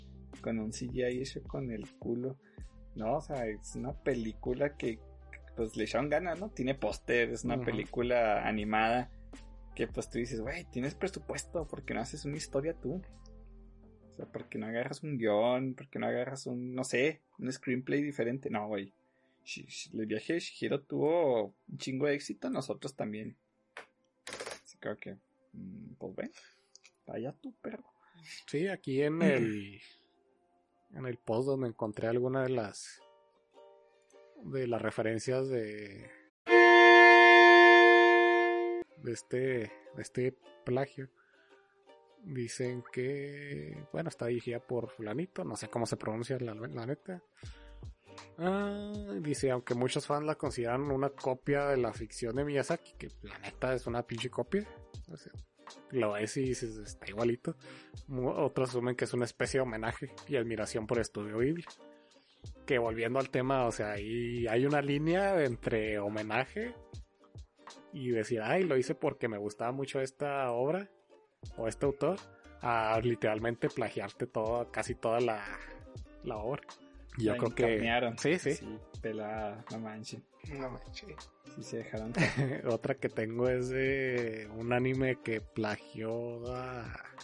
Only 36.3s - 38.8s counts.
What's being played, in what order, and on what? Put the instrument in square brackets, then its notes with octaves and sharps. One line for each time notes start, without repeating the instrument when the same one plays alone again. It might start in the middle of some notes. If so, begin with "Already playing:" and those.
[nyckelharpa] F4 A#4